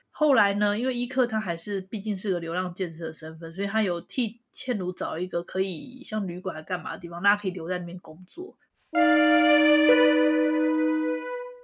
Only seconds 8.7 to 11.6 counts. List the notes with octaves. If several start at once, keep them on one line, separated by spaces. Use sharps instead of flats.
D#4 D5 F5
B4